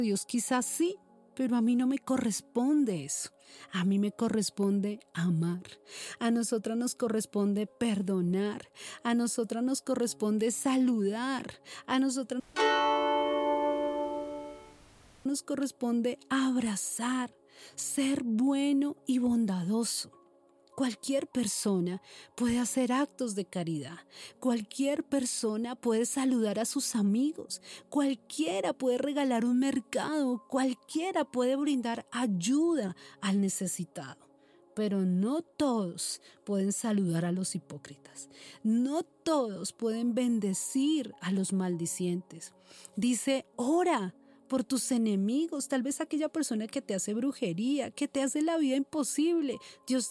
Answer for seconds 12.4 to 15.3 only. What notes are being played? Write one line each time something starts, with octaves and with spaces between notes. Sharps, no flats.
D4 F4 F#4 A4 B4